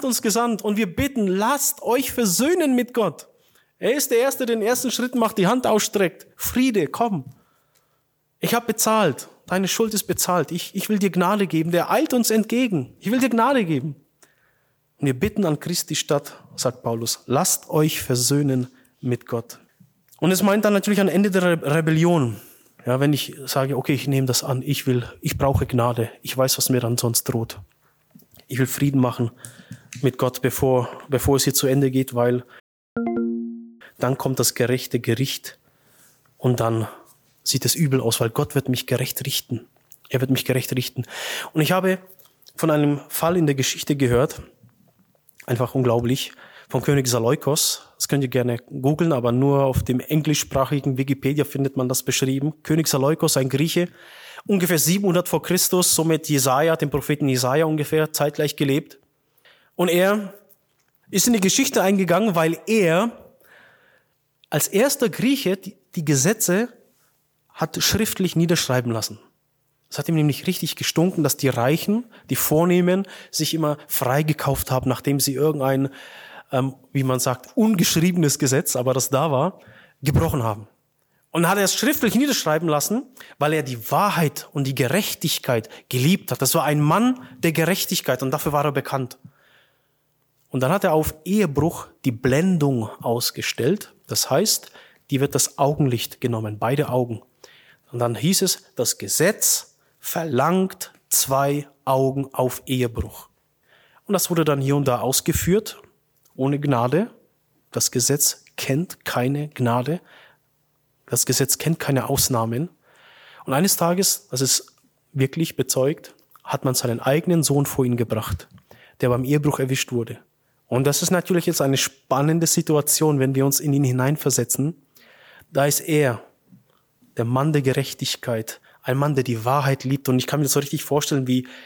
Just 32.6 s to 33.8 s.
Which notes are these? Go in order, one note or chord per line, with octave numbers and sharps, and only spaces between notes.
A#3
F4
A#3